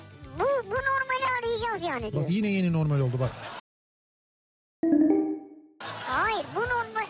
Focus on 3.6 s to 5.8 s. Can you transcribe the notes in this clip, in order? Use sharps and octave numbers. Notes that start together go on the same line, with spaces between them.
E4
D4
D#4
G4